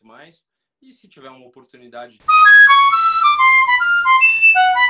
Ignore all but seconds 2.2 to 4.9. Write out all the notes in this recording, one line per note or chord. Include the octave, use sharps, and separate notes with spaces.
D#6
G#6
C#6
E6
D6
C6
B5
F6
C6
E7
F#5
B5